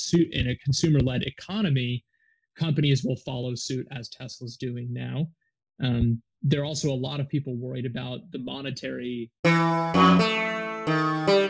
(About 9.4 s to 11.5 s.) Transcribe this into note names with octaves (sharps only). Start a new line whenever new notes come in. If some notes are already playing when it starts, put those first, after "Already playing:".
E3
F2
A3
D#3
G3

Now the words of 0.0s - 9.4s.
suit in a consumer-led economy, companies will follow suit as Tesla's doing now. Um, there are also a lot of people worried about the monetary